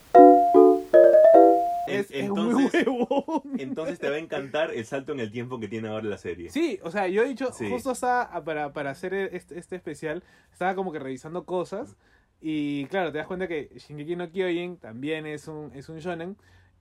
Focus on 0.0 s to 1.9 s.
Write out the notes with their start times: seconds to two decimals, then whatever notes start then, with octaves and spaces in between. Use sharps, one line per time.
0.15 D4 F#4 B4 F5
0.54 D4 F#4 A4
0.93 F4 A#4 C#5 D#5
1.04 D5
1.13 D#5
1.24 E5
1.34 E4 G4 B4 D5 F5